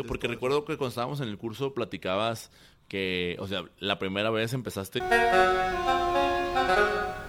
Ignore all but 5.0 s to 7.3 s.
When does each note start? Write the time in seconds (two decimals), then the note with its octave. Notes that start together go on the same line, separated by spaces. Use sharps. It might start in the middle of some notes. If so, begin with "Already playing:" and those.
Already playing: F#4
5.11 A#3
5.32 F#3 F#4
5.73 F4
5.87 C4
6.14 C#4
6.56 C4 F#4
6.68 F#3
6.76 G#3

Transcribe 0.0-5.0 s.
porque recuerdo que cuando estábamos en el curso platicabas que, o sea, la primera vez empezaste